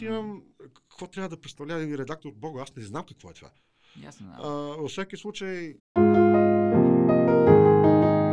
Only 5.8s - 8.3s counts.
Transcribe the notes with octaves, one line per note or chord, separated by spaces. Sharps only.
G#2 G#3 F4
F4
D#5
C3 F3 A#3
D#5
A#4
G#2 D#3 G#3 G#4
G#4
D#4
D#4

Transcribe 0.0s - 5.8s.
имам... Какво трябва да представлява един редактор? Бога, аз не знам какво е това. Ясно. А, Да. във всеки случай,